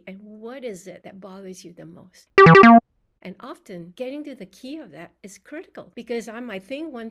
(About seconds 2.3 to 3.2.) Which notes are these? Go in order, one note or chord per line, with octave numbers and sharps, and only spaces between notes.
G4
E3
G4
A#3